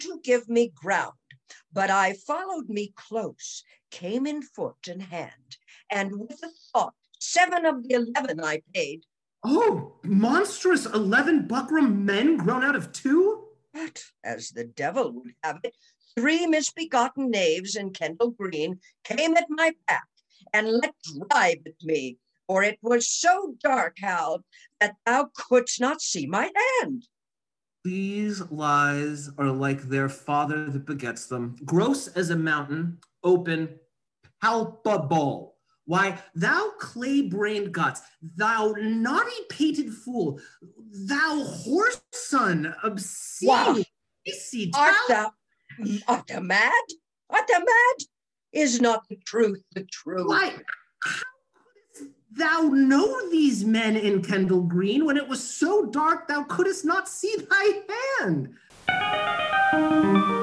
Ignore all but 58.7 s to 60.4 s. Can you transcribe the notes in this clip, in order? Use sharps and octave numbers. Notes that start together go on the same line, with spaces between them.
F#5
G#4
D#5
F5
D#5
G5
D#4
D#4
G3
D6
A#4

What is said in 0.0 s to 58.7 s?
to give me ground. But I followed me close, came in foot and hand, and with a thought, seven of the eleven I paid. Oh, monstrous 11 buckram men grown out of two? But as the devil would have it, three misbegotten knaves in Kendal Green came at my back and let drive at me, for it was so dark, Hal, that thou couldst not see my hand. These lies are like their father that begets them, gross as a mountain, open, palpable. Why, thou clay brained guts, thou naughty pated fool, thou horse son, obscene, Wow. icy, Art thou, art thou mad? Art thou mad? Is not the truth the truth? Why, how couldst Thou know these men in Kendal Green when it was so dark thou couldst not see thy hand.